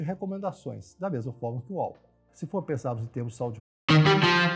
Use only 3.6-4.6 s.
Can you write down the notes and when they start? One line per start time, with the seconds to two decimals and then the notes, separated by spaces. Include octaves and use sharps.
3.90 D#3
4.06 G3
4.23 F3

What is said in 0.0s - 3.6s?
recomendações, da mesma forma que o álcool. Se for pensarmos em termos de saúde